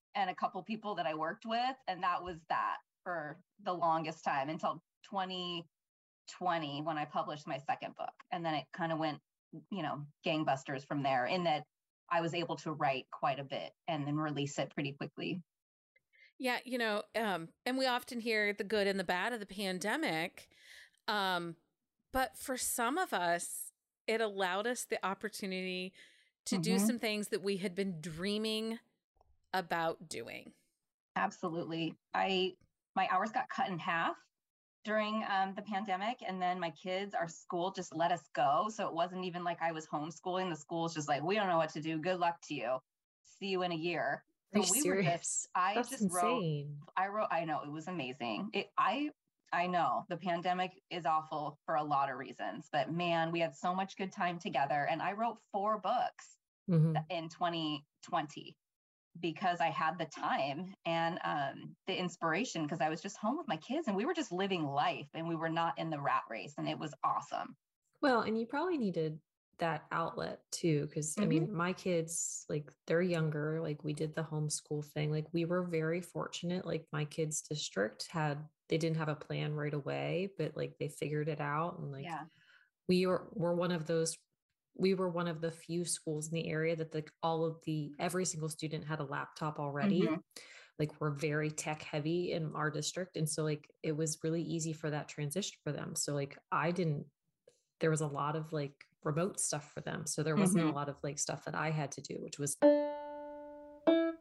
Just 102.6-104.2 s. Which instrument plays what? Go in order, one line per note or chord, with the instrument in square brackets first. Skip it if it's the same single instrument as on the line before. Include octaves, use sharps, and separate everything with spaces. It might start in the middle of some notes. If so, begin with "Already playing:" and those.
[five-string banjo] D4
E4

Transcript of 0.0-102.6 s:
and a couple people that I worked with, and that was that for the longest time until 2020 when I published my second book. And then it kind of went, you know, gangbusters from there in that I was able to write quite a bit and then release it pretty quickly. Yeah, you know, um, and we often hear the good and the bad of the pandemic. Um, but for some of us, it allowed us the opportunity to do Mhm. some things that we had been dreaming about doing. Absolutely. I my hours got cut in half during um, the pandemic, and then my kids, our school just let us go. So it wasn't even like I was homeschooling. The school's just like, we don't know what to do. Good luck to you. See you in a year. Are you So we were serious? just- I That's just wrote- I wrote. I know it was amazing. It. I. I know the pandemic is awful for a lot of reasons, but man, we had so much good time together, and I wrote four books Mhm. in 2020 because I had the time and um, the inspiration because I was just home with my kids and we were just living life and we were not in the rat race and it was awesome. Well, and you probably needed that outlet too, because I mean, my kids, like they're younger, like we did the homeschool thing. Like we were very fortunate. Like my kids' district had, they didn't have a plan right away, but like they figured it out. And like yeah. we were, were one of those, we were one of the few schools in the area that like all of the, every single student had a laptop already. Mhm. Like we're very tech heavy in our district. And so like it was really easy for that transition for them. So like I didn't there was a lot of like remote stuff for them. So there wasn't a lot of like stuff that I had to do, which was